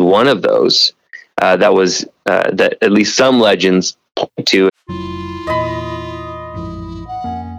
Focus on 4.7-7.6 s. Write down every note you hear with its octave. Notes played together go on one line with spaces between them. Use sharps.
F1 F#3 E4 F4
E2 A#2 D#5 B5
A1 F2 G#2 E4
F#5
F2 A#3 C#4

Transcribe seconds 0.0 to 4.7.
one of those uh, that was uh, that at least some legends point to